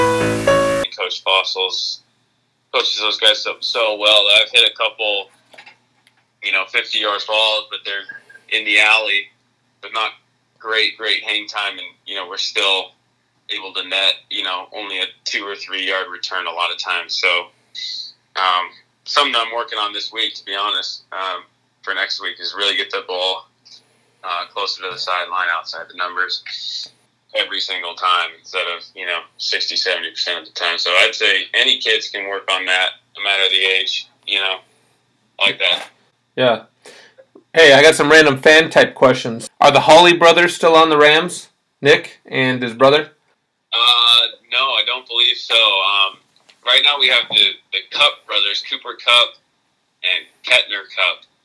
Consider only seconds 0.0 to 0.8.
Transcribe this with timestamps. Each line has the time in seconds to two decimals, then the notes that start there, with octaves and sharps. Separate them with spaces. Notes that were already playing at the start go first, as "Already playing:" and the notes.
Already playing: A2 B4
0.20 A1
0.47 A1 C#5